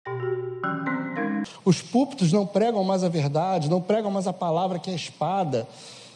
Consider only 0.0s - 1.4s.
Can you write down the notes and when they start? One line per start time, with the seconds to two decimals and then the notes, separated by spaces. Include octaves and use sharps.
0.05 B2 G4 G5 A#6
0.20 F#4 G4
0.63 D#3 E3 F#3 C#4 G5 G6
0.86 F#3 B3 C4 C5 C6
1.16 G#3 C#4 D#4 A#4 F5 A#6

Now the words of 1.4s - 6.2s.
os púlpitos não pregam mais a verdade, não pregam mais a palavra que é a espada.